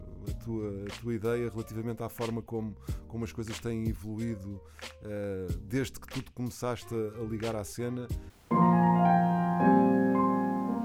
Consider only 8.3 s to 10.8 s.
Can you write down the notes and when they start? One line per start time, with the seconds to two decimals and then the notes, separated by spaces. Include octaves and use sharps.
8.51 A#2 F3 A#3 C6
8.62 A#5
8.73 G#5
8.83 A#5
8.96 F5
9.05 G5
9.60 A#2 G3 C4 G#5
10.15 C6
10.69 A#3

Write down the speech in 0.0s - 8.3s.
a tua, a tua ideia relativamente à forma como, como as coisas têm evoluído eh, desde que tu te começaste a, a ligar à cena